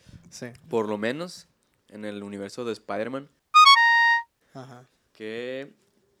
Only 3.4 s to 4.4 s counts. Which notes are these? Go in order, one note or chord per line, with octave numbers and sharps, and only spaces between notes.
D#6
C#6
A#5